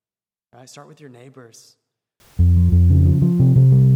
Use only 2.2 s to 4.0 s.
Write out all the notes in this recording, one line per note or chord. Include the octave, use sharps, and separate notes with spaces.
F2
F3
F2
C#3
F3
F3
C3
C3
G3